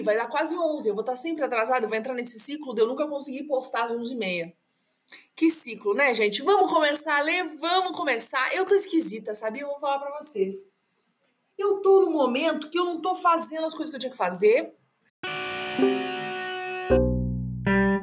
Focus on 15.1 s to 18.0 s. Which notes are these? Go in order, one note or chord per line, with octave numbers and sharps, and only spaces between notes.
F#4 D5
C4 G4
B1 G4 C5
G3